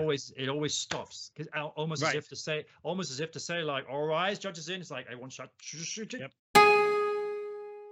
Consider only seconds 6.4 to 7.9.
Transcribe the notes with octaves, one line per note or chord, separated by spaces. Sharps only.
G#4 G#5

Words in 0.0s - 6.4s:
always it always stops, because almost as if to say, almost as if to say, like, "All rise, judges in." It's like everyone shut, shh, shh, shh, Yep.